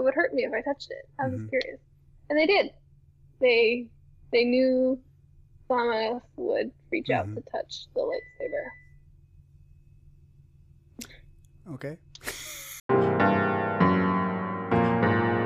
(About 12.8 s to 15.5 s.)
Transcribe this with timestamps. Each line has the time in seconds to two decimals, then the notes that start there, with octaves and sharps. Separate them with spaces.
12.89 G#2 C3 E3 G3 A#3
13.20 G2
13.80 F#2
14.71 F2 A#2 F#3 A#3
15.03 G#2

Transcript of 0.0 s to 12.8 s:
would hurt me if I touched it. I was Mhm. curious, and they did. They they knew Sama would reach out Mhm. to touch the lightsaber. Okay.